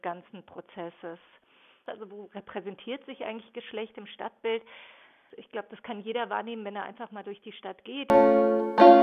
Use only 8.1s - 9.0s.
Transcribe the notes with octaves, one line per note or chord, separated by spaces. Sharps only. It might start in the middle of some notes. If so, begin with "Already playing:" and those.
Already playing: A3 C#4 F4
A3 C#4 F4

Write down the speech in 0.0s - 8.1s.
ganzen Prozesses. Also wo repräsentiert sich eigentlich Geschlecht im Stadtbild? Ich glaube, das kann jeder wahrnehmen, wenn er einfach mal durch die Stadt geht.